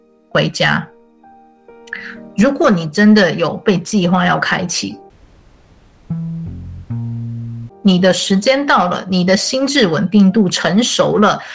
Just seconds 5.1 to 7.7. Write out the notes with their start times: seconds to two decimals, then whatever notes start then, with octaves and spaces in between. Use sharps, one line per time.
6.10 E3
6.46 F1
6.90 A#2